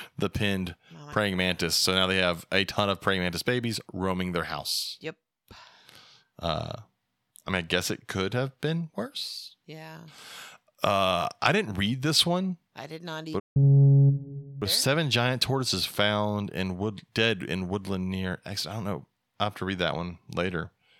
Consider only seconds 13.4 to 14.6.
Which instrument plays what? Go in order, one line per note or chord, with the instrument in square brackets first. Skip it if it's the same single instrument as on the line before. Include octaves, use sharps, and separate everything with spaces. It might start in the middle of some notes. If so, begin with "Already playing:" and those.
[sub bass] C#3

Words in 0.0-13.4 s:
the pinned praying mantis. So now they have a ton of praying mantis babies roaming their house. Yep. I mean, I guess it could have been worse. Yeah. Uh, I didn't read this one. I did not either.